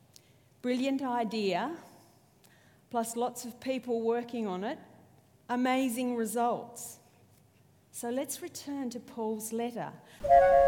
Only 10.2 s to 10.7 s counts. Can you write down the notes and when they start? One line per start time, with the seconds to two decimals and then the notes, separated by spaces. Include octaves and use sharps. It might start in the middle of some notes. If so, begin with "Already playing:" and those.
10.24 D5
10.29 C#5 F5
10.40 F#5
10.51 F5